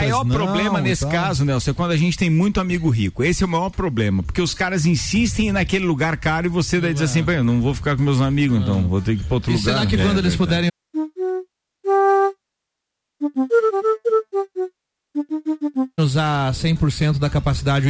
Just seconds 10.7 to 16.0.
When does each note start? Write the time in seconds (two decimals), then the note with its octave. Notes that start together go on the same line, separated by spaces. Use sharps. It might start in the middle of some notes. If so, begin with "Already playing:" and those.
10.94 D#4
11.17 F#4
11.85 G4
13.21 D4
13.36 C4
13.51 A#4
13.62 A4
13.72 G4
13.83 A4
14.05 A#4
14.10 A4
14.33 G4
14.56 F#4
15.15 D4
15.30 D#4
15.46 D#4
15.61 D4
15.75 C4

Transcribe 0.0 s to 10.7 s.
maior não, problema nesse então. caso, Nelson, é quando a gente tem muito amigo rico. Esse é o maior problema, porque os caras insistem em ir naquele lugar caro e você daí diz assim, "Bem, eu não vou ficar com meus amigos, então vou ter que ir pra outro E lugar. será que É, quando eles puderem